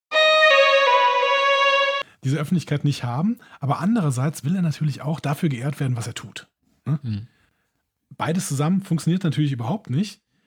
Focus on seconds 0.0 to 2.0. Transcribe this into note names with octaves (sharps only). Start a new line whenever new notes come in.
D#5
C#5
B4
C#5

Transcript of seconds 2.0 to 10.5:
diese Öffentlichkeit nicht haben, aber andererseits will er natürlich auch dafür geehrt werden, was er tut. Ne? Mhm. Beides zusammen funktioniert natürlich überhaupt nicht,